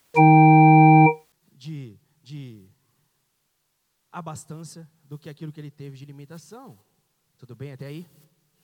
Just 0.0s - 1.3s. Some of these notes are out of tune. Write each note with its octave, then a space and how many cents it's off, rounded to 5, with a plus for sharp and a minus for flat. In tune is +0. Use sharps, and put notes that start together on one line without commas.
D#3 +0 D#4 +20 G5 +0